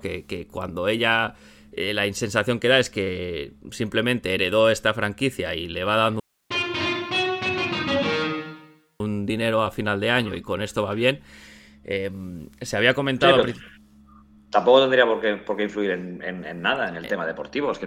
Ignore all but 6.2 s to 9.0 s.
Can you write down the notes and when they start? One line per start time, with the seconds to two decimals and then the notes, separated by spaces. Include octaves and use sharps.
6.51 F4
6.75 D#4
6.82 F4
7.12 F#4
7.42 F#4
7.58 F4
7.72 D#4
7.88 C#4
8.03 D#3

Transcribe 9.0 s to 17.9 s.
un dinero a final de año y con esto va bien. Eh, se había comentado... tampoco tendría por qué, por qué influir en, nada en el tema deportivo, es que